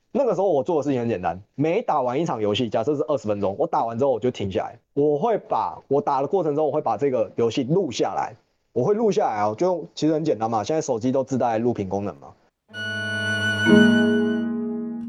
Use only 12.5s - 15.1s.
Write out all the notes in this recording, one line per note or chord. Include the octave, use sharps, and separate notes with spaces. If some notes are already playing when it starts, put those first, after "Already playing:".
G#2 A3 F#6
E3 G#3 A#3